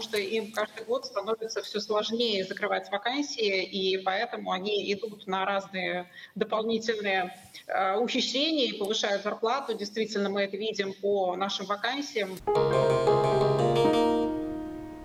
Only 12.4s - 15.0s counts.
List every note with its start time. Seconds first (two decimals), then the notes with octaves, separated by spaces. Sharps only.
12.47 G#4
12.55 C#2 A#4
12.71 C3 C5
12.81 A#4
12.90 C3
13.07 C#2 G#4
13.24 C3
13.32 G4
13.41 C#2
13.59 A#2 F4
13.76 A#3
13.85 D#4
13.93 A#3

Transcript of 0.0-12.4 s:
что им каждый год становится все сложнее закрывать вакансии, и поэтому они идут на разные дополнительные а, ухищрения и повышают зарплату. Действительно, мы это видим по нашим вакансиям.